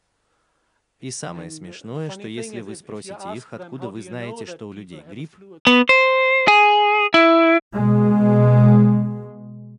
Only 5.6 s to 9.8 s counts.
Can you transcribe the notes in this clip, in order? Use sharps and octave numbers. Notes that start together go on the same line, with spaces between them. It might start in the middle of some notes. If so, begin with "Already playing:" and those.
B3
C5
G#4
E4
B2 G#3